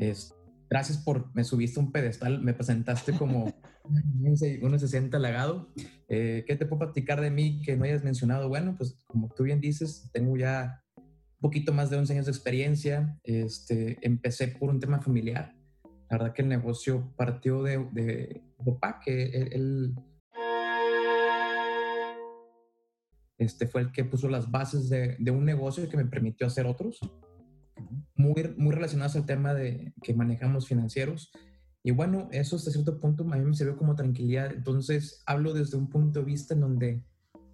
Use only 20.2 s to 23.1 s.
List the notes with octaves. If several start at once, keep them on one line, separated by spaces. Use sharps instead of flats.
A#3 F4 A#4 A#5 G#6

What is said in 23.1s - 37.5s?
este, fue el que puso las bases de, de un negocio que me permitió hacer otros, muy, muy relacionados al tema de que manejamos financieros. Y bueno, eso hasta cierto punto a mí me sirvió como tranquilidad. Entonces hablo desde un punto de vista en donde